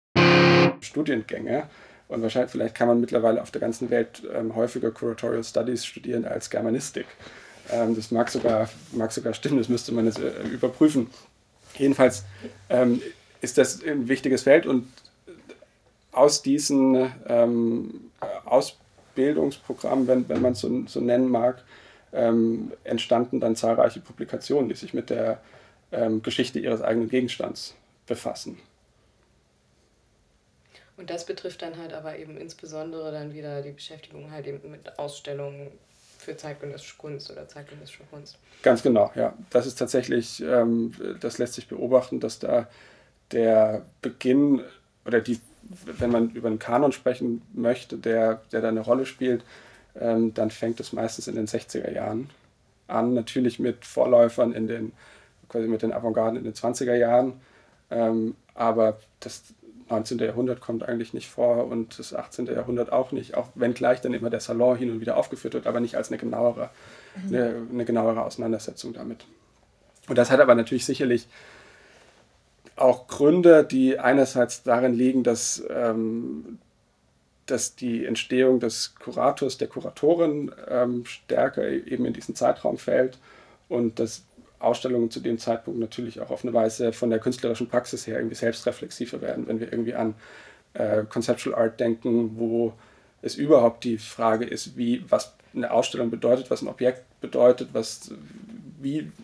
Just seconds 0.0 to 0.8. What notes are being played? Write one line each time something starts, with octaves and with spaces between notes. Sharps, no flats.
C#3 F3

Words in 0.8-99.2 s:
Studiengänge. Und wahrscheinlich, vielleicht kann man mittlerweile auf der ganzen Welt ähm, häufiger Curatorial Studies studieren als Germanistik. Ähm, das mag sogar, mag sogar stimmen, das müsste man jetzt äh, überprüfen. Jedenfalls ähm, ist das ein wichtiges Feld und aus diesen ähm, Ausbildungsprogrammen, wenn, wenn man es so, so nennen mag, entstanden dann zahlreiche Publikationen, die sich mit der ähm, Geschichte ihres eigenen Gegenstands befassen. Und das betrifft dann halt aber eben insbesondere dann wieder die Beschäftigung halt eben mit Ausstellungen für zeitgenössische Kunst oder zeitgenössische Kunst. Ganz genau, ja. Das ist tatsächlich, ähm, das lässt sich beobachten, dass da der Beginn oder die, wenn man über einen Kanon sprechen möchte, der, der da eine Rolle spielt, ähm, dann fängt es meistens in den 60er Jahren an, natürlich mit Vorläufern in den quasi mit den Avantgarden in den 20er Jahren. Ähm, aber das 19. Jahrhundert kommt eigentlich nicht vor und das 18. Jahrhundert auch nicht, auch wenn gleich dann immer der Salon hin und wieder aufgeführt wird, aber nicht als eine genauere, mhm. eine, eine genauere Auseinandersetzung damit. Und das hat aber natürlich sicherlich auch Gründe, die einerseits darin liegen, dass, ähm, dass die Entstehung des Kurators, der Kuratorin ähm, stärker eben in diesen Zeitraum fällt und dass Ausstellungen zu dem Zeitpunkt natürlich auch auf eine Weise von der künstlerischen Praxis her irgendwie selbstreflexiver werden, wenn wir irgendwie an äh, Conceptual Art denken, wo es überhaupt die Frage ist, wie was eine Ausstellung bedeutet, was ein Objekt bedeutet, was, wie